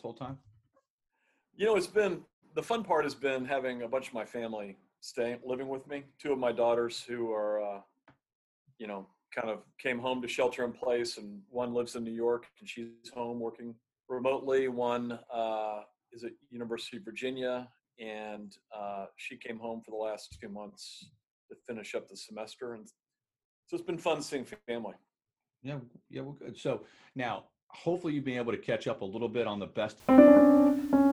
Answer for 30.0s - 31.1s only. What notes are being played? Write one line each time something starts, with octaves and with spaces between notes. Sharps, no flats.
C4
D4
C#4
D4
C#4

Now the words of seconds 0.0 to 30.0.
whole time? You know, it's been the fun part has been having a bunch of my family staying living with me. Two of my daughters who are, uh, you know, kind of came home to shelter in place, and one lives in New York and she's home working remotely. One uh, is at University of Virginia, and uh, she came home for the last two months to finish up the semester, and so it's been fun seeing family. Yeah, yeah, well, good. So now, hopefully, you've been able to catch up a little bit on the best